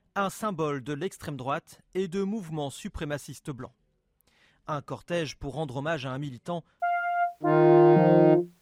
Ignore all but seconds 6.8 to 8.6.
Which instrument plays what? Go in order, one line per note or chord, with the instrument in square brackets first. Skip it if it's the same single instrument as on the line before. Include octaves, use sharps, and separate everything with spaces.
[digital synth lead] F5
[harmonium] D#3 D#4 [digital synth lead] F4
[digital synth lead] F3